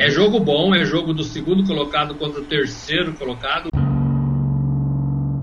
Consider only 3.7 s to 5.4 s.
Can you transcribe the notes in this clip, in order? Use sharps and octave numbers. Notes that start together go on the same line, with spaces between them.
C#2 F#2 C#3 A#3